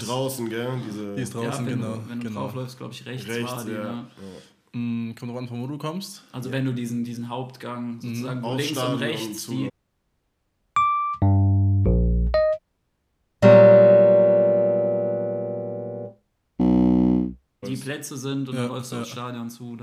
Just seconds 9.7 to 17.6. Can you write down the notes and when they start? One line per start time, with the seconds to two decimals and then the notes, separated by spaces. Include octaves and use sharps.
10.76 D6
11.22 G2
11.86 A#1
12.34 D#5
13.42 A#2 F#3 G3 B3
16.59 B1